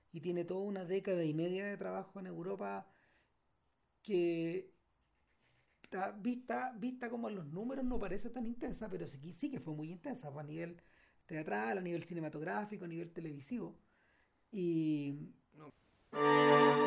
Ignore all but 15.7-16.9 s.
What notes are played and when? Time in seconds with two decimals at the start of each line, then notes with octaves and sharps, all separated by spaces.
16.14 D3 B3 D5 A#5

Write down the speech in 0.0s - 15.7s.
tiene toda una década y media de trabajo en Europa que vista, vista como en los números no parece tan intensa, pero sí, sí que fue muy intensa, a nivel teatral, a nivel cinematográfico, a nivel televisivo. Y... No,